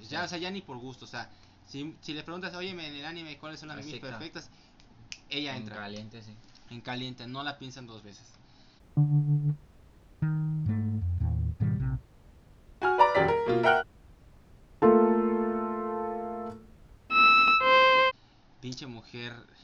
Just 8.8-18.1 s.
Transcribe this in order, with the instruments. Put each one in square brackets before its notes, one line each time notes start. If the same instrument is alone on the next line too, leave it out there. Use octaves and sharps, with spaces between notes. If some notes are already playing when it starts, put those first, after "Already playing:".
[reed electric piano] D3
[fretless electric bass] D#3
G#2 A3
F2
D#2 A2
G#2 B2 D#3 G3
A#1 C3
[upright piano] F#4 G#5 F6
B4 D5 A#5 D6
E1 F#2 G4 D5 B6
A#4
B2 A#3 F4
A#4 E5 F#5 G5 F6 F#6
[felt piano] A3 A#3 F4 A4
[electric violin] E6
C5